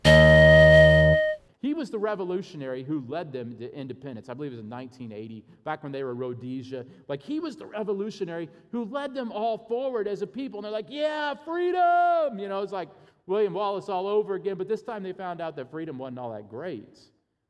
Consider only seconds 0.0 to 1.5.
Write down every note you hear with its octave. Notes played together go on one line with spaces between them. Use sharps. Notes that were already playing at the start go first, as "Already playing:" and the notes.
D#2 D#5